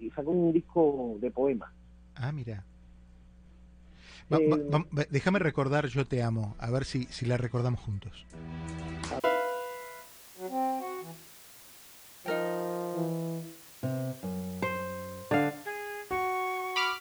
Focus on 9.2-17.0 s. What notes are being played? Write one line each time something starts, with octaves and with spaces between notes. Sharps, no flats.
B4 E5 F5
F#3
C4
F#4
E3
F3 D#4 A#4 G5
E3
C3
F#2
C5
D3 F5
G#4
F#4 C#6
B5 D6 F6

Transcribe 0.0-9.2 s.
sacó un disco de poemas. Ah, mira. Eh, déjame recordar Yo te amo, a ver si, si la recordamos juntos. A